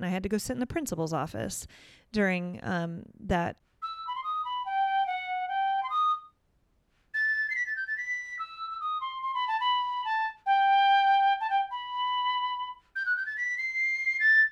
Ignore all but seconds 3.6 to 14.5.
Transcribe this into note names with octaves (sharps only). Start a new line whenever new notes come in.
E6
B5
C6
D#6
B5
G5
F#5
G5
C6
D#6
A6
C7
B6
A6
G6
A6
B6
E6
E6
D#6
C6
C6
B5
A5
B5
A5
G5
A5
G5
B5
G6
F#6
G6
A6
B6
C7
A6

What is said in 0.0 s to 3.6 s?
and I had to go sit in the principal's office during um, that